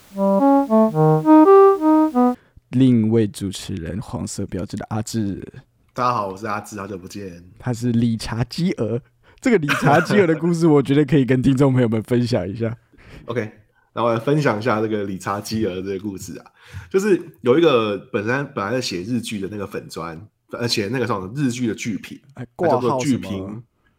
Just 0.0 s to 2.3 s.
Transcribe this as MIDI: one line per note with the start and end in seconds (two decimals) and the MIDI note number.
0.13 0.40 55
0.40 0.61 61
0.69 0.85 57
0.91 1.17 51
1.23 1.45 63
1.46 1.71 67
1.77 2.05 63
2.14 2.29 59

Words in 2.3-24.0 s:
另一位主持人黄色标志的阿志，大家好，我是阿志，好久不见。他是理查基尔。这个理查基尔的故事，我觉得可以跟听众朋友们分享一下。OK，那我来分享一下这个理查基尔这个故事啊，就是有一个本身本来在写日剧的那个粉砖，而且那个什么日剧的剧评，哎，叫做剧评，